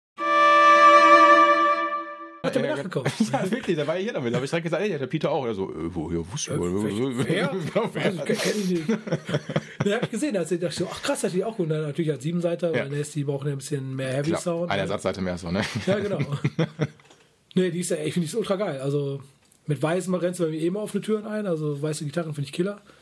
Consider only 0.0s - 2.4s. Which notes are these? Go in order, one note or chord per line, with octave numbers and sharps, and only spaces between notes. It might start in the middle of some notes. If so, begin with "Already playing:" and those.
E4 D5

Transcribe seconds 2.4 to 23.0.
Hat er mir Ja, nachgekauft. Ja, wirklich, der war ja hier damit. Da habe ich direkt gesagt, ey, der Peter auch. Er so, äh, woher wusste ich? Wer? Also, kenn ich nicht. Den hab ich gesehen, als ich dachte, so, ach krass, hat die auch gut. Und dann natürlich als Siebenseiter, Ja. weil Nasty brauchen ja ein bisschen mehr Heavy Klar, Sound. eine Ersatzseite mehr so, ne? Ja, genau. nee, die ist ja, ich finde die ist ultra geil. Also mit weißem rennst du bei mir immer offene Türen ein. Also weiße Gitarren finde ich killer.